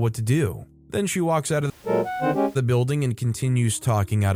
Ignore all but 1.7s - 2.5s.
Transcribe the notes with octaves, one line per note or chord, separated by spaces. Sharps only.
A#2 F#3 G#3 A4 A#4
F#5
D3 D#3 C4 C5 F#5
G#3 C#4 G4